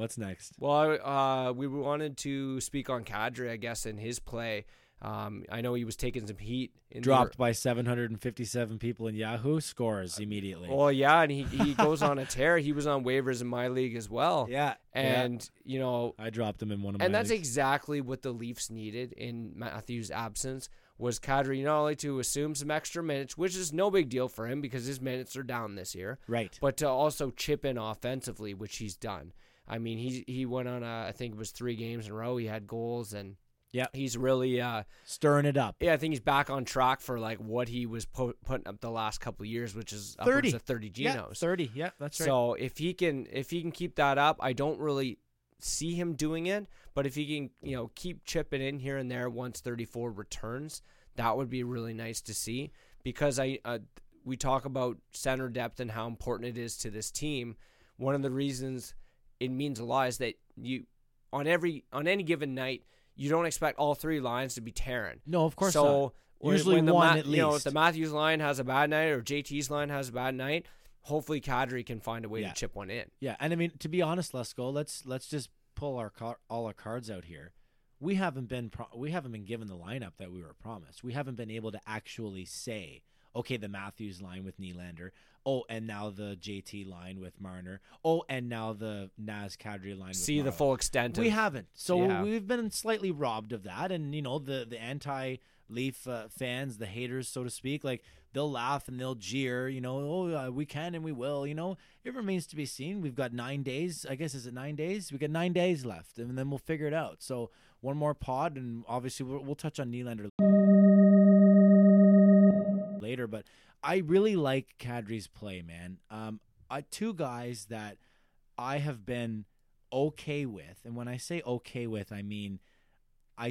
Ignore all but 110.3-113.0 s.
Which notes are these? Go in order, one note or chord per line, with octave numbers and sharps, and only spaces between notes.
G3 D#5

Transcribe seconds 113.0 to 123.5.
later. But I really like Kadri's play, man. Um, two guys that I have been okay with. And when I say okay with, I mean, I